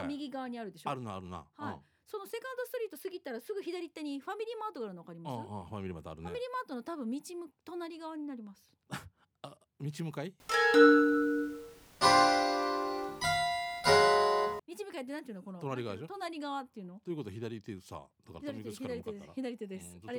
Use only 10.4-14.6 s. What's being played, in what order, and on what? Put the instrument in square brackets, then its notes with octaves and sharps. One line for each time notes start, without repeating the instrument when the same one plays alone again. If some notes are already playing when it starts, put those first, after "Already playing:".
[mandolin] A4 A#4 G#5
[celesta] D4 A#4 F#6 [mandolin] E6
[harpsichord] D4 F4 G4 B4 C5
F5 B5
F#3 G#3 B4 F5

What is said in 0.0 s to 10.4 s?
が右側にあるでしょ、あるなあるな、はい。そのセカンドストリート過ぎたらすぐ左手にファミリーマートがあるの分かりうん、ます、うんうんファミリーマートあるね。ファミリーマートの多分道む隣側になります。あ道向かい？